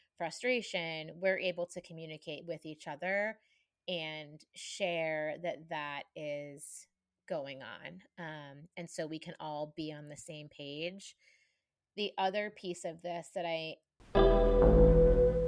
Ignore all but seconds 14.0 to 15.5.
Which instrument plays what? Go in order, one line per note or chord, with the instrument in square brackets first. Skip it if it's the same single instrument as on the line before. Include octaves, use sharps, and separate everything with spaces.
[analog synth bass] E1 [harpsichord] G3 E4 G4 [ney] B4
[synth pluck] A1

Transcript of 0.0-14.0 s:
frustration we're able to communicate with each other and share that that is going on um, and so we can all be on the same page. The other piece of this that i